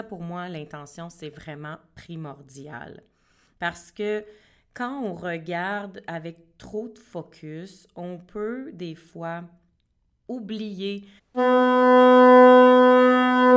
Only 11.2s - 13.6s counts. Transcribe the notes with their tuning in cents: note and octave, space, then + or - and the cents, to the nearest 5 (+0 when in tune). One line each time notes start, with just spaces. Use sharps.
B3 +35